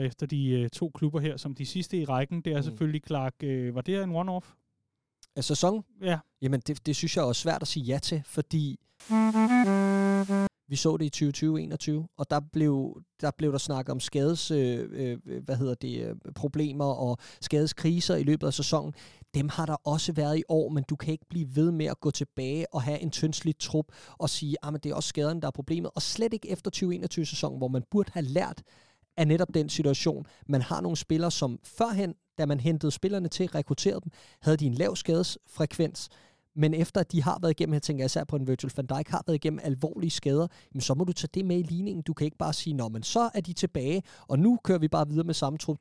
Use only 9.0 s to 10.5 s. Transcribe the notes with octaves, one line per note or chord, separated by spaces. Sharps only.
A3
A3
B3
G3
G3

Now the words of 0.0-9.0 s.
efter de øh, to klubber her, som de sidste i rækken. Det er mm. selvfølgelig Clark. Øh, var det en one-off? Af sæson? Ja. Jamen, det, det synes jeg er svært at sige ja til, fordi